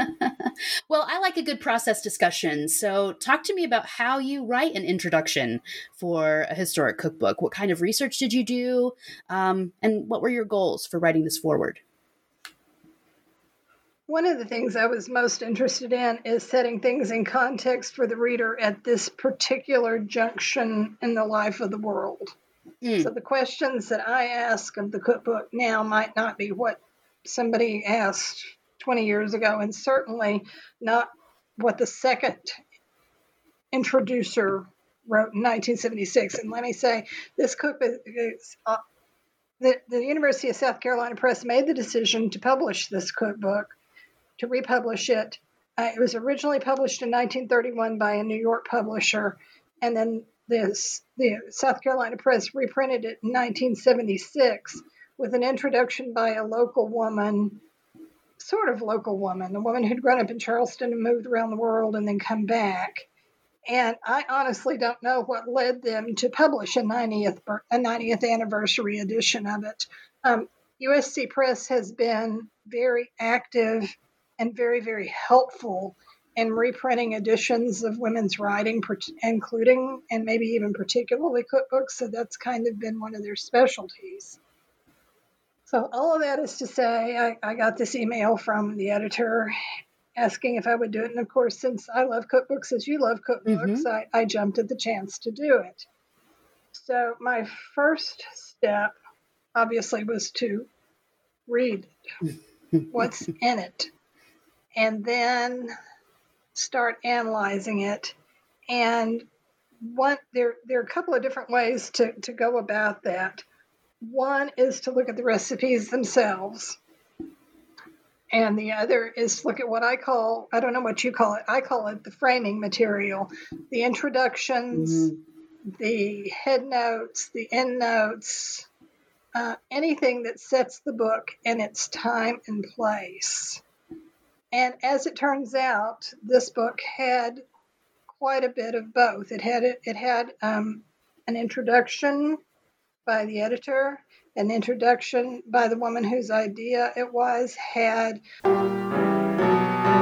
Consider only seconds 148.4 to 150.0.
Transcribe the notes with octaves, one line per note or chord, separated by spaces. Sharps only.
A#2 G3 G4
C#3 E3 G3
B2 F#3
B2 G3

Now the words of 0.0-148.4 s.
well, I like a good process discussion. So, talk to me about how you write an introduction for a historic cookbook. What kind of research did you do? Um, and what were your goals for writing this forward? One of the things I was most interested in is setting things in context for the reader at this particular junction in the life of the world. Mm. So the questions that I ask of the cookbook now might not be what somebody asked 20 years ago, and certainly not what the second introducer wrote in 1976. And let me say, this cookbook is. Uh, the, the University of South Carolina Press made the decision to publish this cookbook to republish it. Uh, it was originally published in 1931 by a New York publisher, and then this, the South Carolina Press reprinted it in 1976 with an introduction by a local woman, sort of local woman, a woman who'd grown up in Charleston and moved around the world and then come back. And I honestly don't know what led them to publish a 90th, a 90th anniversary edition of it. Um, USC Press has been very active and very, very helpful in reprinting editions of women's writing, including and maybe even particularly cookbooks. So that's kind of been one of their specialties. So, all of that is to say, I, I got this email from the editor asking if I would do it. And of course, since I love cookbooks as you love cookbooks, mm-hmm. I, I jumped at the chance to do it. So, my first step obviously was to read what's in it and then start analyzing it. And one there there are a couple of different ways to, to go about that. One is to look at the recipes themselves. And the other is to look at what I call, I don't know what you call it, I call it the framing material, the introductions, mm-hmm. the head notes, the end notes, uh, anything that sets the book in its time and place. And as it turns out, this book had quite a bit of both. It had it had um, an introduction by the editor, an introduction by the woman whose idea it was, had